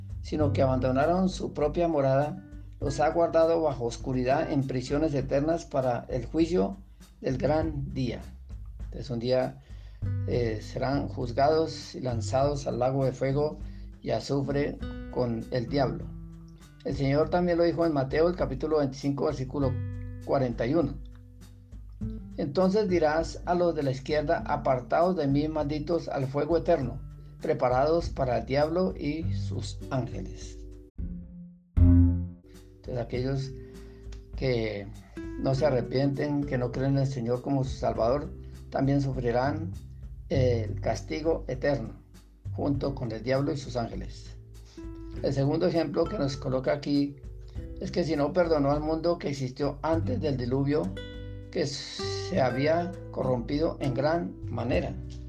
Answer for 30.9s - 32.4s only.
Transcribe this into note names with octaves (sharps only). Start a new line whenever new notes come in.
F3
F2